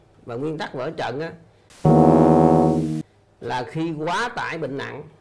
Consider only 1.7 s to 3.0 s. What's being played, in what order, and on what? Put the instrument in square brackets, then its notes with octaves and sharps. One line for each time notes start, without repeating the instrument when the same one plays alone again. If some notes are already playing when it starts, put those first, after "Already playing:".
[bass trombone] E2 [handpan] D#3 A#3 [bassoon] F#3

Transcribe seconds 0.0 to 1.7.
và nguyên tắc vỡ trận á,